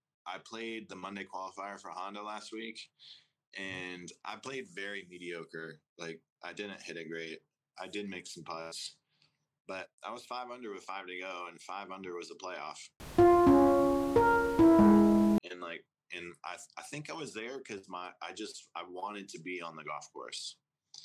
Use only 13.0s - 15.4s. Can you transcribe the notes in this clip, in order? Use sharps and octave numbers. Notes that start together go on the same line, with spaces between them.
F4
C#4
A#4
E4
G#3